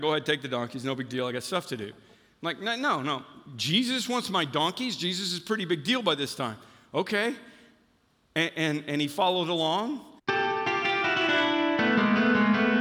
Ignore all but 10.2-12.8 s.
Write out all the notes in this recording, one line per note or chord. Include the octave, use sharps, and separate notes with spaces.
G4 A4
F4 G4
F4 G4
E4 F#4
E4 F#4
D4 E4
A3 B3
G#3 A#3
A3 B3
G#3 A#3
A3 B3